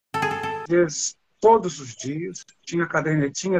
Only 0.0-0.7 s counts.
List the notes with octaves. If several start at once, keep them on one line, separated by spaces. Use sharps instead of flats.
A4
G#4
A4
A4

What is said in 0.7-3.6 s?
vezes todos os dias, tinha a cadernetinha